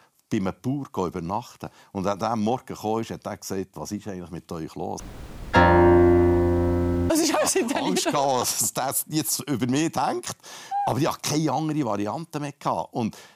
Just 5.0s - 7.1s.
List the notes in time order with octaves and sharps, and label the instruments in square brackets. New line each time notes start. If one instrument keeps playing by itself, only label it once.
[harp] F2 C4 D4 F5 A#5 G#6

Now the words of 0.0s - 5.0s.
bei einem Bauer übernachten. Und er am Morgen kam, hat er gesagt, was ist eigentlich mit euch los?